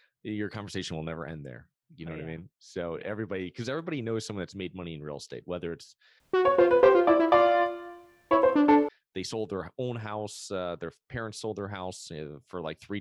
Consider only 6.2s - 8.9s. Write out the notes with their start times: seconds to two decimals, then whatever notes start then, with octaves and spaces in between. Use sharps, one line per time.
6.33 F#4
6.45 C#5
6.58 F4 C5
6.71 B4
6.83 G4 C5
6.95 F4
7.07 E4 D5
7.19 E4
7.32 F4 D5
8.31 E4 C#5
8.43 C5
8.55 D4
8.68 D4 A4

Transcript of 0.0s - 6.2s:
your conversation will never end there. You know oh, what. I mean? So everybody, because everybody knows someone that's made money in real estate, whether it's